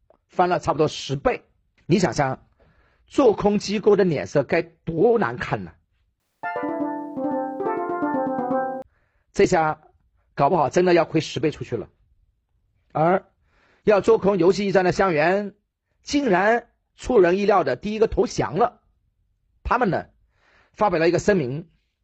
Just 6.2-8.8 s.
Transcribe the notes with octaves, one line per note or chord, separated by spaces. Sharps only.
F5 A5
B4 D5
D4
E4
D4
C4
D4
C4
G4
F4 A4
F4
F4
D4
C4
C4
B3
C4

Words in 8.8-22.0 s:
这下搞不好真的要亏十倍出去了。而要做空游戏驿站的香园，竟然出人意料的第一个投降了。他们呢，发表了一个声明，